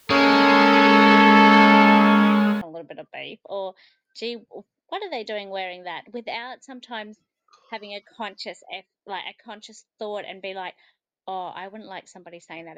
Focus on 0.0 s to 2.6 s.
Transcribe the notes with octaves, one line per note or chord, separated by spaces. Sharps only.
G#3 A#3 C#4 A4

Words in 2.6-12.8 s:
a little bit of beef, or gee, what are they doing wearing that? Without sometimes having a conscious eff- like a conscious thought and be like, oh, I wouldn't like somebody saying that